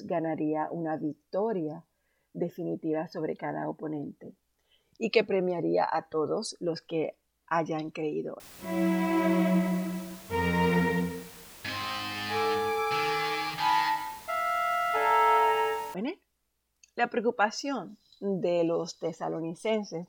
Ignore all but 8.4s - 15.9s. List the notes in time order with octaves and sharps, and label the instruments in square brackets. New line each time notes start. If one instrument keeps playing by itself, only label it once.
[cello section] F#3 E4
F2 A#4
[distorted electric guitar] G#2 D#5 [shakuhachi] C4
[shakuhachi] A4 [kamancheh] G#5 D6
[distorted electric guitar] D#3
[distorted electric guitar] D#3 [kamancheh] G#5 B5 [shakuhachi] A5
[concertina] E5 F5
[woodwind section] D3 G#5 A#5 [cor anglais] A4